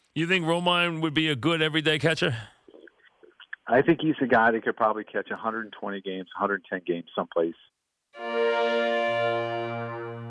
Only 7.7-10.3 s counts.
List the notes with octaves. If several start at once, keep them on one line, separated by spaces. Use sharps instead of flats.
A#3 F4 A#4 D5
A#2